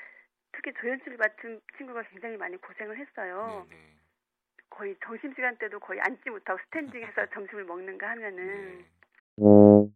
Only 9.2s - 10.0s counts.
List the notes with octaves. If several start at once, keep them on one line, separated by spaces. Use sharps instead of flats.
G#2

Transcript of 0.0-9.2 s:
특히 조연출 맡은 친구가 굉장히 많이 고생을 했어요. 네네. 거의 점심시간 때도 거의 앉지 못하고 스탠딩해서 점심을 먹는가 하면은 네.